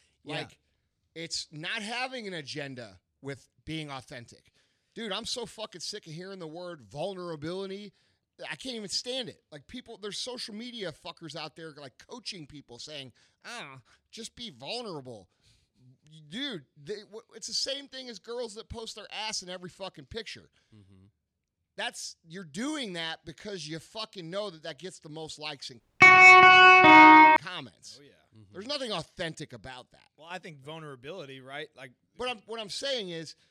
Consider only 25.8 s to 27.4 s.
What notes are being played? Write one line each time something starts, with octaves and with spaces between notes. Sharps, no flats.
F#4
F#4
D#4